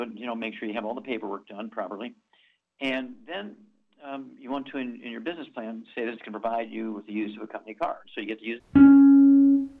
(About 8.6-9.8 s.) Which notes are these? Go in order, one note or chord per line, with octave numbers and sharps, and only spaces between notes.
C#4